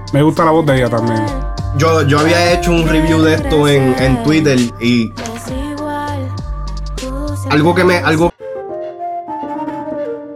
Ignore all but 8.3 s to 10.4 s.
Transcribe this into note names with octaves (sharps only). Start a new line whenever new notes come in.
A4 C5
G4
F4 D#5
F5
D#4 A5
D4 A5
D#4 A#5
D4 A5 A#5
D#4
D#5
D4
D5
A#4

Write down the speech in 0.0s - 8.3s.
Me gusta la voz de ella también. yo, yo había hecho un review de esto en, en Twitter y algo que me, algo